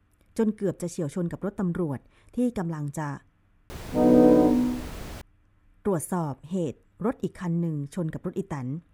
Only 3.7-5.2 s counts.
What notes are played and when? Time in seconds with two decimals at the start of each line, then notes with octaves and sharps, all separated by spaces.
3.93 D3 F#3 B3 D#4